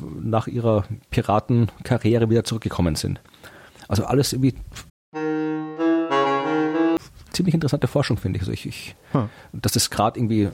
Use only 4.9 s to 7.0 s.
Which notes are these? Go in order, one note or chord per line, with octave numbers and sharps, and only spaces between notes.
D#3
E3
C#3
C#3
D#3
E3